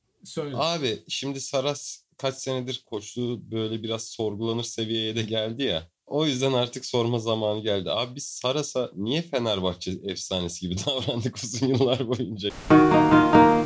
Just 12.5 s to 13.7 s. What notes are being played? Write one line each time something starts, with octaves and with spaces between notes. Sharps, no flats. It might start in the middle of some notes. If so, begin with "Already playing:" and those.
D#3 F#4
A#3 D#4
D#3 F4
A#3 D#4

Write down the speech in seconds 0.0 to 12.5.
söyle. Abi şimdi Saras kaç senedir koçluğu böyle biraz sorgulanır seviyeye de geldi ya. O yüzden artık sorma zamanı geldi. Abi biz Saras'a niye Fenerbahçe efsanesi gibi davrandık uzun yıllar boyunca?